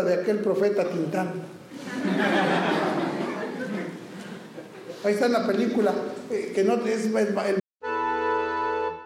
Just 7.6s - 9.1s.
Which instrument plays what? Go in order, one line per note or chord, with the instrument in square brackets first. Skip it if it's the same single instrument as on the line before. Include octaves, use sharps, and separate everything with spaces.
[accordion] E2 A4 B4 A5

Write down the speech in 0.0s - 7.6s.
de aquel profeta Tintán. Ahí está en la película, eh, que el